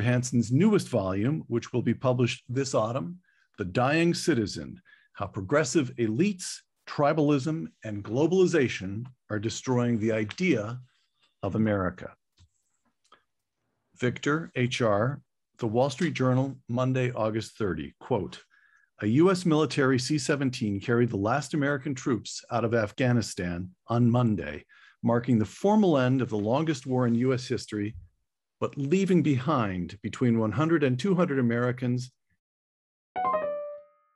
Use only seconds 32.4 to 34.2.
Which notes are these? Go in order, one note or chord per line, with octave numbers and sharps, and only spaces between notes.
F#5
C6
D#5
D5